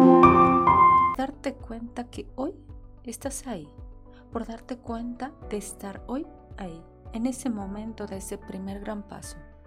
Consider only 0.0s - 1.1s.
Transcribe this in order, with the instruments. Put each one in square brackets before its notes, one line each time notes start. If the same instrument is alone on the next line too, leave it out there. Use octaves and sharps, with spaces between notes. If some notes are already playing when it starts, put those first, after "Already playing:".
Already playing: [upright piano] F3 C4
D6
C6